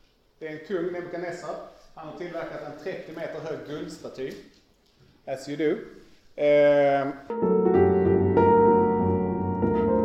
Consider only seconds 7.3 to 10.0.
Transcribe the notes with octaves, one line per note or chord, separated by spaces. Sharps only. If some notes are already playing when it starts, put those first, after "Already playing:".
Already playing: A3 A#4
F#3 A4
F#4
F#2 G4
G1 G4
A3 A#4
F#3
F#2
G1
D2 A#4
C5